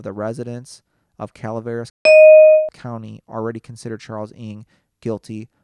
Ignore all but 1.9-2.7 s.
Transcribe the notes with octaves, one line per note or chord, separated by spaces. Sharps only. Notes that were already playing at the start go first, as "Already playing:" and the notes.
D#5